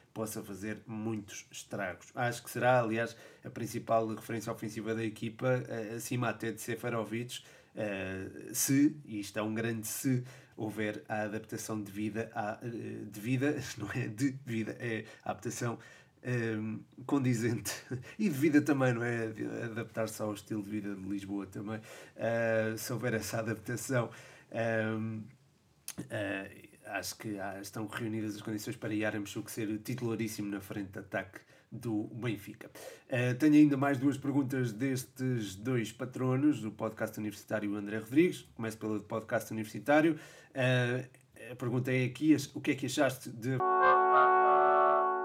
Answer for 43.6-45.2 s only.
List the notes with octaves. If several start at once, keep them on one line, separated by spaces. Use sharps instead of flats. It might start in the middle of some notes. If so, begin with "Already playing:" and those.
Already playing: A3 C#4 F#4
C5 D5
D#5 F5
D5 E5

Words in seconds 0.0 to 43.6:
possa fazer muitos estragos. Acho que será, aliás, a principal referência ofensiva da equipa, eh, acima até de Seferovic, Uh, se, e isto é um grande se, houver a adaptação de vida, a, uh, de vida, não é de vida, é a adaptação um, condizente e de vida também, não é? Adaptar-se ao estilo de vida de Lisboa também, uh, se houver essa adaptação. Um, uh, acho que ah, estão reunidas as condições para Yaramchuk ser titularíssimo na frente de ataque do Benfica. Uh, tenho ainda mais duas perguntas destes dois patronos do podcast universitário André Rodrigues. Começo pelo podcast universitário. Uh, a pergunta é aqui: o que é que achaste da